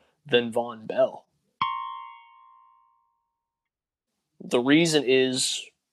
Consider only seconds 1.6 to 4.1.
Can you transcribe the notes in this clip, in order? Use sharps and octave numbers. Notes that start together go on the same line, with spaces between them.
A#5 C6 C#6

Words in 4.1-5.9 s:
The reason is